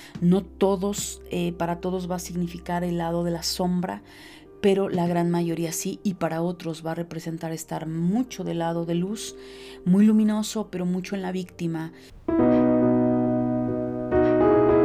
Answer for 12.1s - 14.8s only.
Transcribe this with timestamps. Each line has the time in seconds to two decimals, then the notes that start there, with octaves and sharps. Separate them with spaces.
12.28 E4
12.39 B2 B3 D#4
12.82 B2
13.26 B2
13.68 B2
14.11 B2 D#4 F#4
14.41 E4 G#4
14.54 B2
14.69 E4 G#4